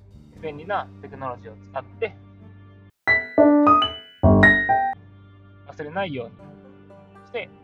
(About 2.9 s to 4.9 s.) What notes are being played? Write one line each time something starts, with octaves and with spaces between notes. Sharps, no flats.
B6
D4
D#6
F#7
G1
A#6
G5